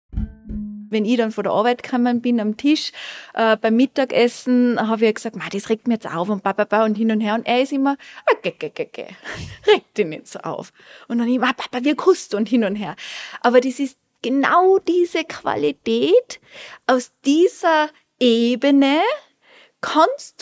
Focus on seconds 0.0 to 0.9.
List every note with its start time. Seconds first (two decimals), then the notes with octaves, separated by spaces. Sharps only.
0.13 G#3
0.17 A3
0.49 G#3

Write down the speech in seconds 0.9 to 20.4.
wenn ich dann von der Arbeit gekommen bin am Tisch äh, beim Mittagessen, habe ich gesagt, das regt mir jetzt auf und Papa und hin und her und er ist immer, ge, ge, ge, regt dich nicht so auf. Und dann immer, Papa, wir kusst und hin und her. Aber das ist genau diese Qualität aus dieser Ebene, kannst